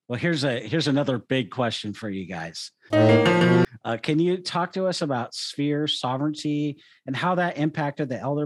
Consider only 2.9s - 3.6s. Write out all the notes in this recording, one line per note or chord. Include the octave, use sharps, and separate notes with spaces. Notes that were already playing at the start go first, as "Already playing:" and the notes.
A2 D#4
A#3
F3
B2 F3